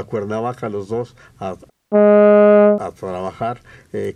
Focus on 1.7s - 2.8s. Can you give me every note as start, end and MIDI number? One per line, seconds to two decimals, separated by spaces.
1.94 2.75 56